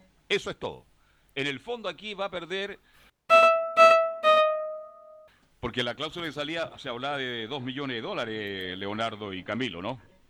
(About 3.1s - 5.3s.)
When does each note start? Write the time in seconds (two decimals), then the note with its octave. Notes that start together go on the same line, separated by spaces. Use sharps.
3.30 E5
3.77 E5
4.24 D#5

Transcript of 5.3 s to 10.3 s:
porque la cláusula de salida se hablaba de dos millones de dólares, Leonardo y Camilo, ¿no?